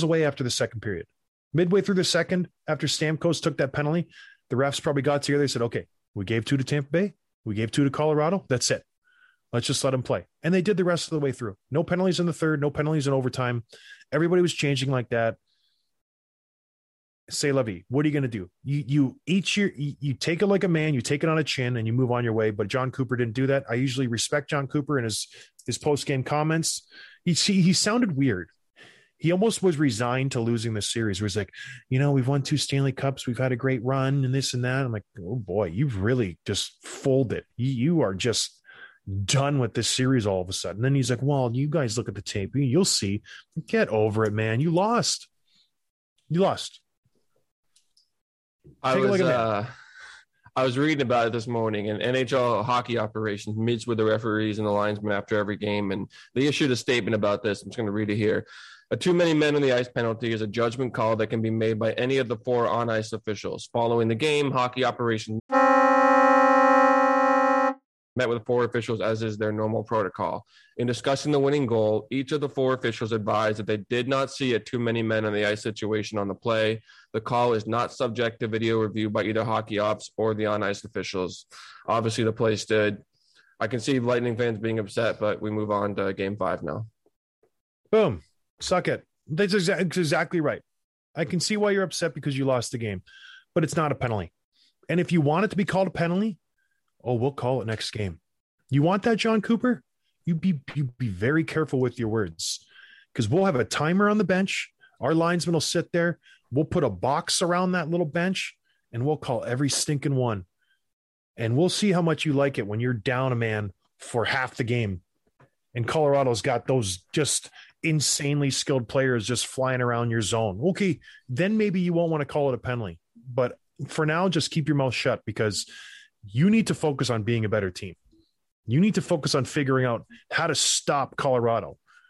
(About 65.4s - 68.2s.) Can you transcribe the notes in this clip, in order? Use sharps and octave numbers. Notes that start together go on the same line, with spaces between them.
C4 C#4